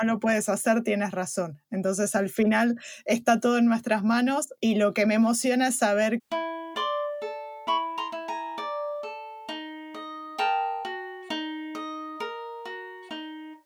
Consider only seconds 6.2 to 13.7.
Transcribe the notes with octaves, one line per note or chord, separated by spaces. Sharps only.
E4
D5 C6 D6
A4
E4 B5 C#6
A#5 C6
E4
G#5 A#5
D5
A4
D#4
D#5
A#4 G5 A5
F#4
D#4
D#5
A#4
F#4
D#4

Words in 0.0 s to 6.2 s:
lo puedes hacer, tienes razón. Entonces al final está todo en nuestras manos y lo que me emociona es saber